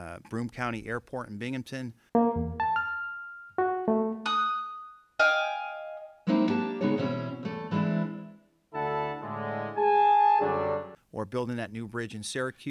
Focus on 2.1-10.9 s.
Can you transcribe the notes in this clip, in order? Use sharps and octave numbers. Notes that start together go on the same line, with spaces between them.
A#3
E2
A5
F6
F#4
A3
D#6 F#6
D#5 F5 G5 G#5
F#3 G#3 A#3 C4 D#4 E4
A#3 D4 G4 A5
C#3 G#3 B3 D#4 G#4 C#5
E2 B2 C4 C#4 E4
E2 A3
E3 G#3 C4 D4 E4
D2 D3 E4 A4 F#5 A5
A2 D3 G#3
G#4 G#5 A5
F#2 D3 F#3 G3 D4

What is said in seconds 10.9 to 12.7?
or building that new bridge in Syracuse.